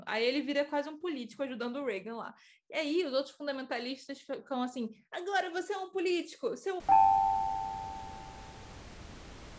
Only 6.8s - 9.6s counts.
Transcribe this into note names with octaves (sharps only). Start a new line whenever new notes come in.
G5 A5